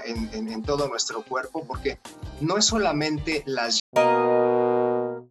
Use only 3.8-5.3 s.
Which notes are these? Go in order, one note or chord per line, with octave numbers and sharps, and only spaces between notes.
B2 A#3 A#4 D#5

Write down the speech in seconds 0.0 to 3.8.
en, todo nuestro cuerpo, porque no es solamente las